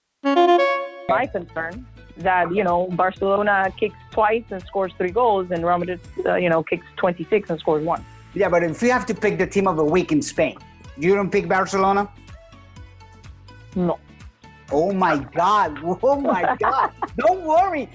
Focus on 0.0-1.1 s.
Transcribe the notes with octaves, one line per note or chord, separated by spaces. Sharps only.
C#4
F4
F4
C#5